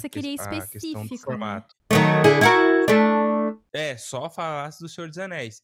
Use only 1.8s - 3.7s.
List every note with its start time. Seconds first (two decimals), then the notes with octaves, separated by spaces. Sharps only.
1.91 D#3 F#3 A3
2.24 D3 E4 G#4
2.41 E4 F#4 A#4
2.88 A3 D4